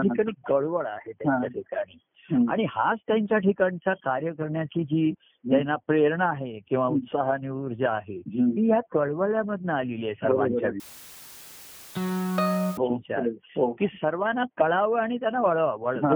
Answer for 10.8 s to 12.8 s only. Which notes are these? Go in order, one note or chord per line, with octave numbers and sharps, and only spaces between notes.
F#3
D#5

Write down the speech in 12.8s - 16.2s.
विषयीच्या हो, हो. की सर्वांना कळावं आणि त्यांना वळवा वळ हा.